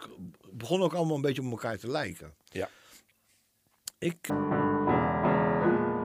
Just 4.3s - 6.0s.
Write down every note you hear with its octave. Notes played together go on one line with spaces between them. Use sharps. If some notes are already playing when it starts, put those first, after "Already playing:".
Already playing: G#1 G2 D3
G#1 G2 D3
E1 E2 C#3
E1 E2 C#3
A#2 F3 G#3 B3